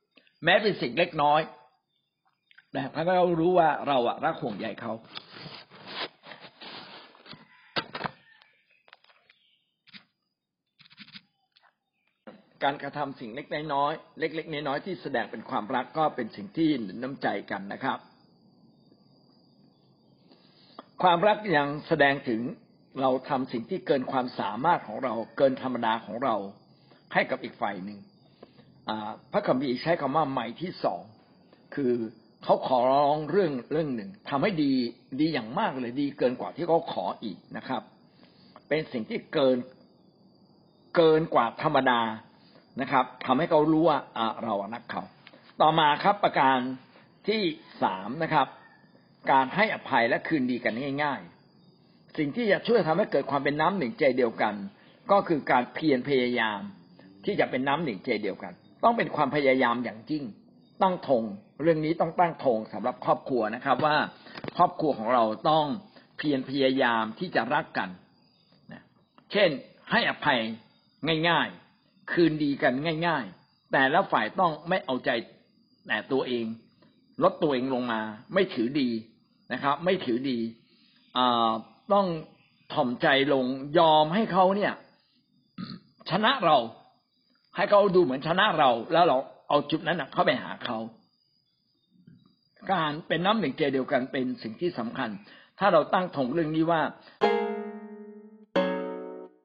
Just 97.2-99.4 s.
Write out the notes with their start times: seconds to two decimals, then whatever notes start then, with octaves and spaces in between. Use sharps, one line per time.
97.21 G#3 A3 G#4 A#4 F5
98.56 F#3 C4 D#4 A4 C#5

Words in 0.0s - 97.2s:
แม้เป็นสิ่งเล็กน้อยแต่พระเรารู้ว่าเราอะรักห่วงใยเขาการกระทำสิ่งเล็กน้อยเล็ก ๆ น้อยๆที่แสดงเป็นความรักก็เป็นสิ่งที่นุนน้ำใจกันนะครับความรักยังแสดงถึงเราทำสิ่งที่เกินความสามารถของเรา เกินธรรมดาของเราให้กับอีกฝ่ายหนึ่งพระคัมภีร์ใช้คำว่าใหม่ที่สองคือเขาขอร้องเรื่องเรื่องหนึ่งทำให้ดีดีอย่างมากเลยดีเกินกว่าที่เขาขออีกนะครับเป็นสิ่งที่เกินเกินกว่าธรรมดานะครับทำให้เขารู้ว่าเรารักเขาต่อมาครับประการที่สามนะครับการให้อภัยและคืนดีกันง่ายๆ สิ่งที่จะช่วยทำให้เกิดความเป็นน้ำหนึ่งใจเดียวกันก็คือการเพียรพยายามที่จะเป็นน้ำหนึ่งใจเดียวกันต้องเป็นความพยายามอย่างยิ่งตั้งธงเรื่องนี้ต้องตั้งธงสำหรับครอบครัวนะครับ ว่าครอบครัวของเราต้องเพียรพยายามที่จะรักกันเช่นให้อภัยง่ายๆ คืนดีกันง่าย ๆ แต่แล้วฝ่ายต้องไม่เอาใจแต่ตัวเองลดตัวเองลงมาไม่ถือดีนะครับ ไม่ถือดีต้องถ่อมใจลงยอมให้เขาเนี่ยชนะเราให้เขาดูเหมือนชนะเรา แล้วเราเอาจุดนั้นเข้าไปหาเขาการเป็นน้ำหนึ่งใจเดียวกันเป็นสิ่งที่สำคัญถ้าเราตั้งถงเรื่องนี้ว่า